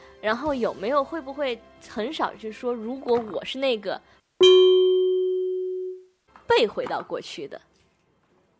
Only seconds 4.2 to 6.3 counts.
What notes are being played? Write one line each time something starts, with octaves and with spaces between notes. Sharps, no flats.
F#4 G7